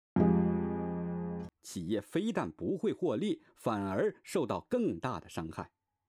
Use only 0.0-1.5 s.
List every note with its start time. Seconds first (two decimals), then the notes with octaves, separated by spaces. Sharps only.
0.16 F2 F3 G3 G#3